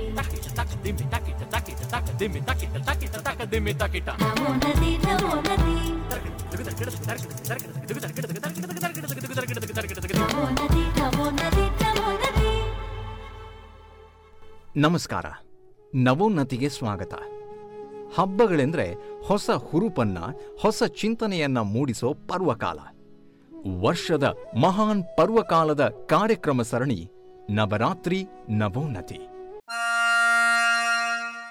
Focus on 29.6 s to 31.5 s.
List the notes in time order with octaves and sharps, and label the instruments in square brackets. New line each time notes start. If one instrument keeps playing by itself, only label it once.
[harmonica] A#3 F6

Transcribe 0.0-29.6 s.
ದಿಮ್ಮಿ ತಕಿಟ ತಕಿಟ ತಕ ದಿಮ್ಮಿ ತಕಿಟ ತಕಿಟ ತಕ ದಿಮ್ಮಿ ತಕಿಟ ನಮಸ್ಕಾರ. ನವೋನ್ನತಿಗೆ ಸ್ವಾಗತ. ಹಬ್ಬಗಳೆಂದ್ರೆ ಹೊಸ ಹುರುಪನ್ನ ಹೊಸ ಚಿಂತನೆಯನ್ನ ಮೂಡಿಸೋ ಪರ್ವಕಾಲ. ವರ್ಷದ ಮಹಾನ್ ಪರ್ವಕಾಲದ ಕಾರ್ಯಕ್ರಮ ಸರಣಿ ನವರಾತ್ರಿ ನವೋನ್ನತಿ